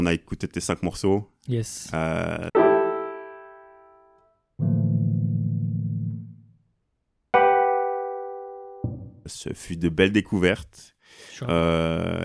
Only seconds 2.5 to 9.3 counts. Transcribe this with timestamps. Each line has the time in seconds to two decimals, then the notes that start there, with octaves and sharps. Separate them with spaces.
2.55 E4 G4 A4
4.59 A2 D3 E3 F3 A3 A#3
7.34 G4 B4 F#5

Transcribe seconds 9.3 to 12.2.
ce fut de belles découvertes. Euh,